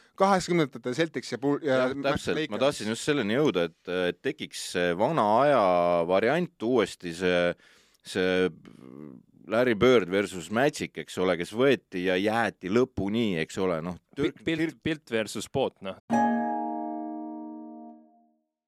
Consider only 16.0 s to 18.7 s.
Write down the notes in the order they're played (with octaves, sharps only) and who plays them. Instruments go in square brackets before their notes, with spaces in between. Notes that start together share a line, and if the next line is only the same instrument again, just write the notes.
[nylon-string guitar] A#3 D#4 G#4 D#5 E5 G#5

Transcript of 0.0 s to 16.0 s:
kaheksakümnendate Celtics ja, ja, ja täpselt, ma tahtsin just selleni jõuda, et, et tekiks vana aja variant uuesti, see, see Larry Bird versus Magic, eks ole, kes võeti ja jäeti lõpuni, eks ole, noh. pilt, pilt versus Boot, noh.